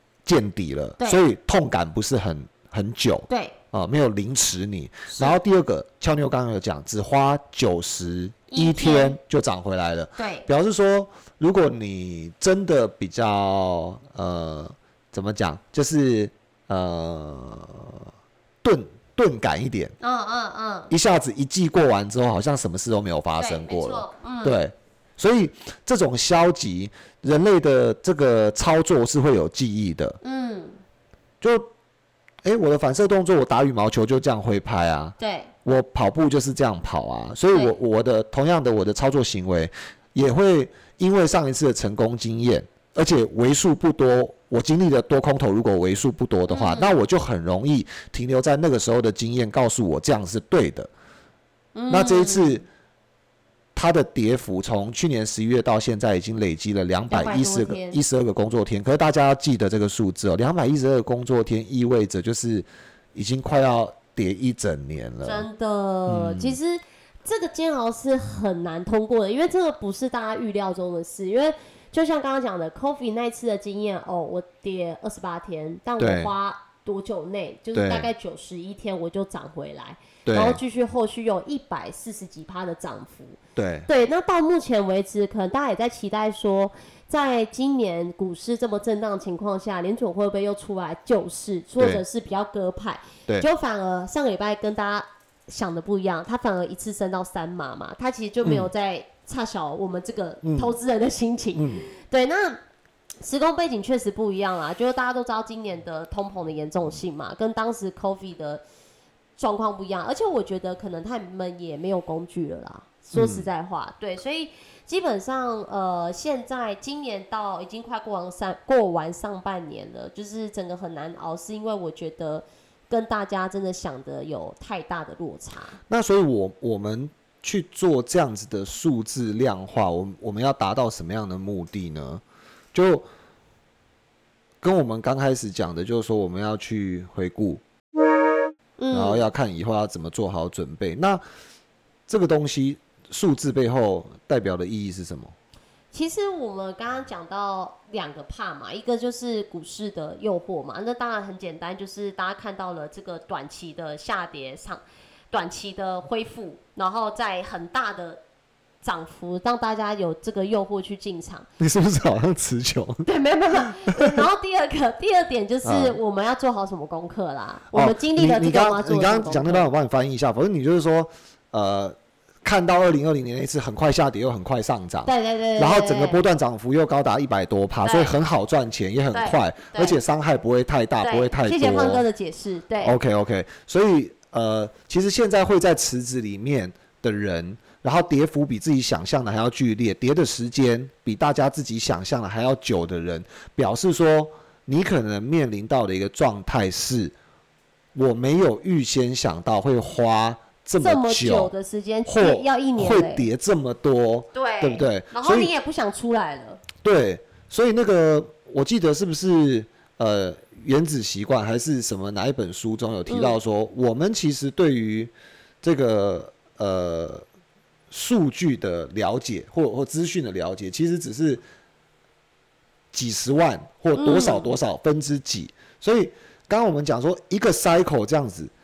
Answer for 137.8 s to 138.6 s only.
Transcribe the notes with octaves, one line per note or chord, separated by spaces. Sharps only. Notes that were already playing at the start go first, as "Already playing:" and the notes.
D#4 A#4 C#5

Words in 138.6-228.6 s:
嗯，然后要看以后要怎么做好准备。那这个东西数字背后代表的意义是什么？其实我们刚刚讲到两个怕嘛，一个就是股市的诱惑嘛，那当然很简单，就是大家看到了这个短期的下跌上，短期的恢复，然后在很大的涨幅，让大家有这个诱惑去进场。你是不是好像词穷？对，没有没有。然后第二个，第二点就是嗯我们要做好什么功课啦。我们经历了哦你你这个，我们要做刚你刚讲那段，我帮你翻译一下。反正你就是说，呃，看到二零二零年那次很快下跌又很快上涨，对对对对，然后整个波段涨幅又高达一百多趴，所以很好赚钱，也很对快，对而且伤害不会太大，不会太多。谢谢胖哥的解释。对 OK OK，所以呃，其实现在会在池子里面 的人，然后跌幅比自己想象的还要剧烈，跌的时间比大家自己想象的还要久的人，表示说你可能面临到的一个状态是，我没有预先想到会花这这么久。久，的时间，或要一年会，跌这么多，对对不对？然后你也不想出来了，对，所以那个我记得是不是呃《原子习惯》还是什么哪一本书中有提到说，我们其实对于这个呃数据的了解或或资讯的了解，其实只是几十万或多少多少分之几。所以 刚刚我们讲说一个 cycle 这样子，